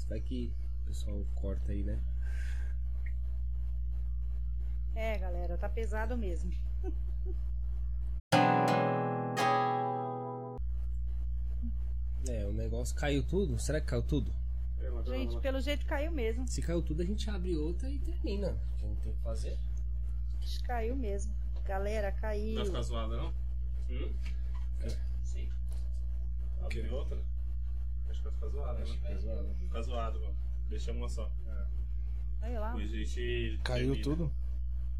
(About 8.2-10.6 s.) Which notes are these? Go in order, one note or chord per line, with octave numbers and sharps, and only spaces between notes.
B2 E3 F#3 G#3 C4 D4
E3 G#3
E4 G4 G#4 C#5 D#5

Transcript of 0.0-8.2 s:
Vai que o pessoal corta aí, né? É, galera, tá pesado mesmo.